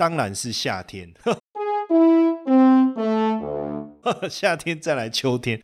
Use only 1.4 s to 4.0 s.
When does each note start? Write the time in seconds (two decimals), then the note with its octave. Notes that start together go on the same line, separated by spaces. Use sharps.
1.56 G#4
1.90 E4
2.47 C4
2.97 A3
3.41 D2